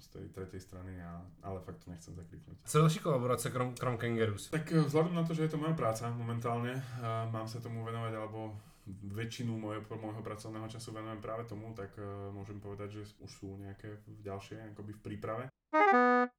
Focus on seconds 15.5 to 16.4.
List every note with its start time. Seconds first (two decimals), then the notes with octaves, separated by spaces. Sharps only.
15.74 D#4
15.80 G#4
15.86 G4
15.93 B3